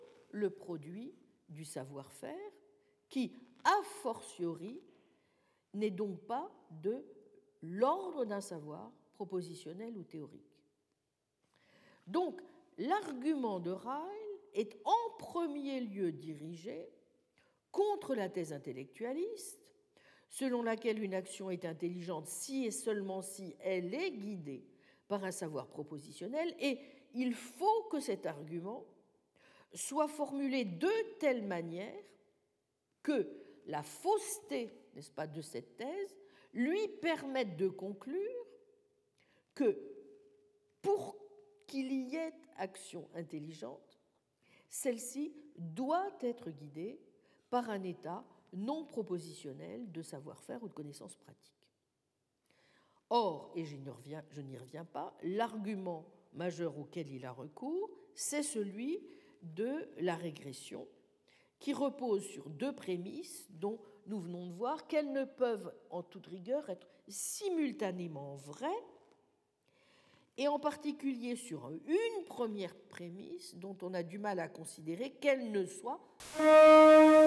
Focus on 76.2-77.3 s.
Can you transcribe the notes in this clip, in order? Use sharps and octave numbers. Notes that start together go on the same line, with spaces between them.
D#4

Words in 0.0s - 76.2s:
le produit du savoir-faire qui, a fortiori, n'est donc pas de l'ordre d'un savoir propositionnel ou théorique. Donc, l'argument de Ryle est en premier lieu dirigé contre la thèse intellectualiste, selon laquelle une action est intelligente si et seulement si elle est guidée par un savoir propositionnel, et il faut que cet argument soit formulé de telle manière que la fausseté, n'est-ce pas, de cette thèse lui permette de conclure que pour qu'il y ait action intelligente, celle-ci doit être guidée par un état non propositionnel de savoir-faire ou de connaissances pratiques. Or, et je n'y reviens pas, l'argument majeur auquel il a recours, c'est celui de la régression, qui repose sur deux prémices dont nous venons de voir qu'elles ne peuvent en toute rigueur être simultanément vraies, et en particulier sur une première prémisse dont on a du mal à considérer qu'elle ne soit